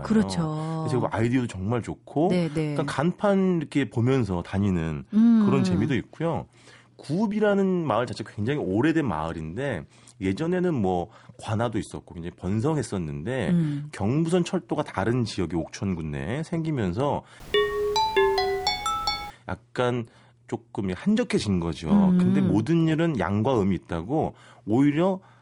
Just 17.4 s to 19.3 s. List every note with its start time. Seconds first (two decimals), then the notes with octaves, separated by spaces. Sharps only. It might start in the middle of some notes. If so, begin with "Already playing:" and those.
17.54 G#4
17.96 A5
18.16 G4
18.38 F#5
18.67 G#5
18.86 E6
19.07 G#5